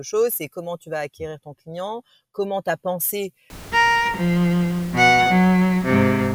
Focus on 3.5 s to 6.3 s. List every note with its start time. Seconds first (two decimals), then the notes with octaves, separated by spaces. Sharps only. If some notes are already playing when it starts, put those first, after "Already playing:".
3.73 A#4
4.17 F3
4.93 B2 F#5
5.29 F#3
5.84 G#2 C3